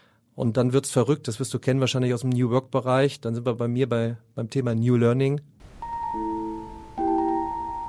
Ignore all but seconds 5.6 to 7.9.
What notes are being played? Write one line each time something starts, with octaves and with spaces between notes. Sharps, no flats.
A#5
A#5
A5
A3 E4 A4 A5
A#3 E4 G4 G5
A5
A#5
A#5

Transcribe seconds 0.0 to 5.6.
Und dann wird's verrückt. Das wirst du kennen wahrscheinlich aus dem New Work Bereich. Dann sind wir bei mir bei, beim Thema New Learning.